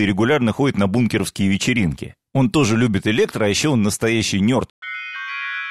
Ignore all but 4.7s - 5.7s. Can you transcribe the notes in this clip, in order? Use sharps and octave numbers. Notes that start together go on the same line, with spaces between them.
E6 F#6 A#6 C7 C#7 G7
D#7
C#6 G6 A#6 F#7
F6 G6 G#6 B6 D7 F#7
C#6 F#6 G#6 A#6 B6 F7
E6 D7